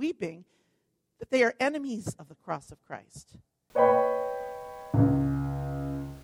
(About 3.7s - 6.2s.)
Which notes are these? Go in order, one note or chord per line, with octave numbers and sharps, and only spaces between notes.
B4 C#5 D#5 G5 B5
C#2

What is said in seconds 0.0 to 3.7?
weeping, that they are enemies of the cross of Christ,